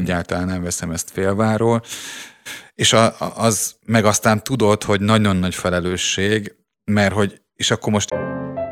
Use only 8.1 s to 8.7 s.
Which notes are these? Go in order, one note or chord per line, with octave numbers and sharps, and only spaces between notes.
F2 C#3 F#3 A3 C4 C5 D5
E5